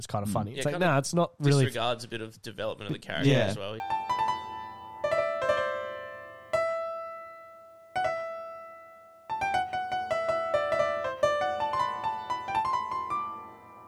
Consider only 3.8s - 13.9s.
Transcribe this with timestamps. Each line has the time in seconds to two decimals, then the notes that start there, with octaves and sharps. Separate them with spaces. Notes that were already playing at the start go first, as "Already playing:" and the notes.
Already playing: G5 A5
3.90 A5
4.10 B5
4.19 A5
4.28 B5
5.04 D5
5.11 E5
5.18 D5
5.42 C5
5.49 D5
5.57 C5
6.53 E5
7.96 F#5
8.04 E5
9.30 A5
9.41 G5
9.54 F#5
9.73 F#5
9.92 F#5
10.11 E5
10.29 E5
10.54 D5
10.72 E5
10.79 D5
11.04 C5
11.23 D5
11.41 F#5
11.60 A5
11.73 C6
11.79 B5
12.04 A5
12.30 B5
12.48 G5
12.55 A5
12.65 C6
12.73 B5
12.91 C6
13.10 D6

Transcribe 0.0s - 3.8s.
It's kind of mm. funny. Yeah, It's like, kinda no, it's not really. Disregards a bit of development of the character yeah, as well.